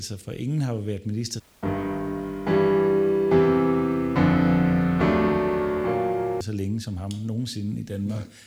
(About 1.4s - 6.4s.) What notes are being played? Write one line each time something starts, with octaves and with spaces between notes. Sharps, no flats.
G1 G2 D#3
G2 E3 G3
E2 C3 E3
G1 F2 D3
D#2 D#3 F#3 A3 D4
A#2 F#3 A#3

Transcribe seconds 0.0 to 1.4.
sig, for ingen har jo været minister